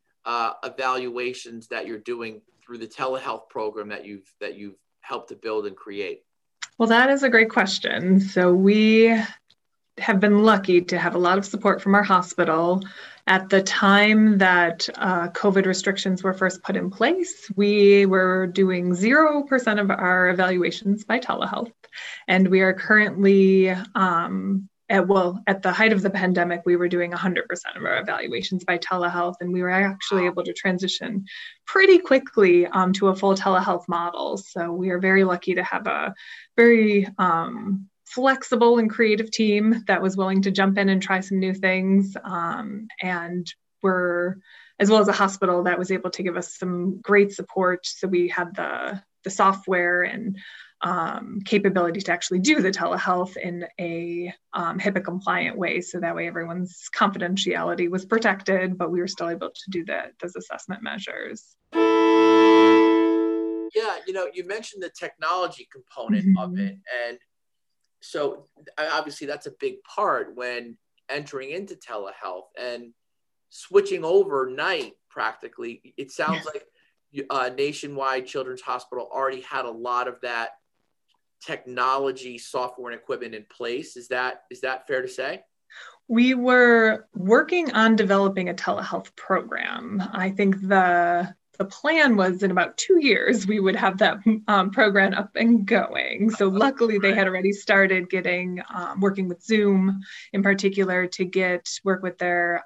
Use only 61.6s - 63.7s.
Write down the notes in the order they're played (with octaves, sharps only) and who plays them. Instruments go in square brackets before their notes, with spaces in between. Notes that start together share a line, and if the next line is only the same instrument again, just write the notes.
[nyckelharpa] E4 A4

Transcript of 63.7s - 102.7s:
Yeah, you know, you mentioned the technology component mm-hmm. of it. And so obviously that's a big part when entering into telehealth and switching overnight practically it sounds like uh, nationwide children's hospital already had a lot of that technology software and equipment in place is that is that fair to say we were working on developing a telehealth program i think the the plan was in about two years we would have that um, program up and going. So luckily they had already started getting um, working with Zoom in particular to get work with their.